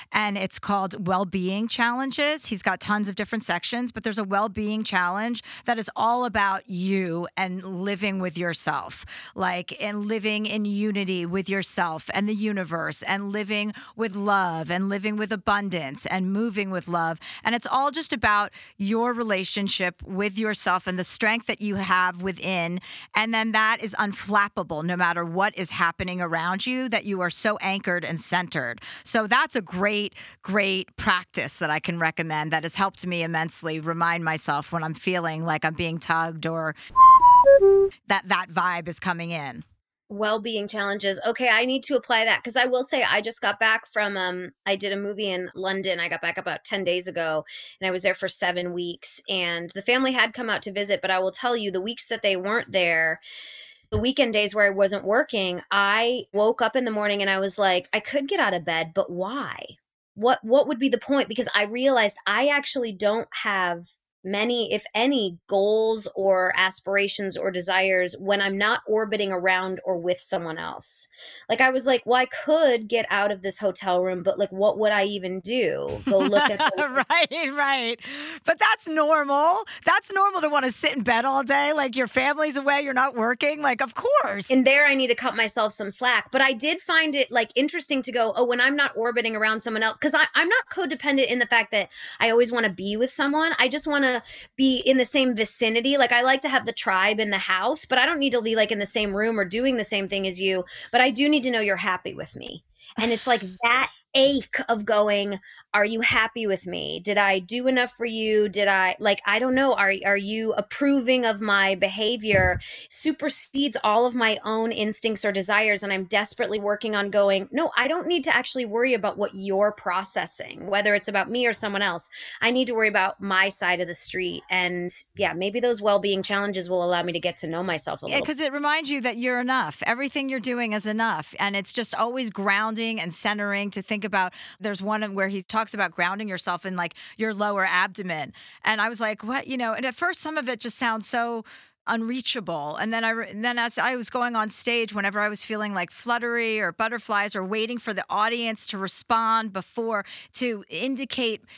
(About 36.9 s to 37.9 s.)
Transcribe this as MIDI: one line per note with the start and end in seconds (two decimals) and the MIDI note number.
36.97 37.17 84
37.21 37.44 83
37.45 37.56 73
37.60 37.85 67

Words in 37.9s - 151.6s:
that that vibe is coming in well-being challenges. Okay i need to apply that because i will say i just got back from um i did a movie in london i got back about 10 days ago and i was there for seven weeks and the family had come out to visit but i will tell you the weeks that they weren't there the weekend days where i wasn't working i woke up in the morning and i was like i could get out of bed but why? What what would be the point? Because i realized i actually don't have many, if any, goals or aspirations or desires when I'm not orbiting around or with someone else. Like I was like, well, I could get out of this hotel room, but like, what would I even do? Go look at the- right, right. But that's normal. That's normal to want to sit in bed all day. Like your family's away, you're not working. Like, of course. And there, I need to cut myself some slack. But I did find it like interesting to go, oh, when I'm not orbiting around someone else, because I'm not codependent in the fact that I always want to be with someone. I just want to be in the same vicinity. Like I like to have the tribe in the house, but I don't need to be like in the same room or doing the same thing as you. But I do need to know you're happy with me. And it's like that ache of going, are you happy with me? Did I do enough for you? Did I like I don't know, are are you approving of my behavior? Supersedes all of my own instincts or desires and I'm desperately working on going, no, I don't need to actually worry about what you're processing, whether it's about me or someone else. I need to worry about my side of the street and yeah, maybe those well-being challenges will allow me to get to know myself a little. Yeah, cuz it reminds you that you're enough. Everything you're doing is enough and it's just always grounding and centering to think about there's one where he's talks talks about grounding yourself in like your lower abdomen. And I was like, what? You know, and at first some of it just sounds so unreachable and then i and then as i was going on stage whenever i was feeling like fluttery or butterflies or waiting for the audience to respond before to indicate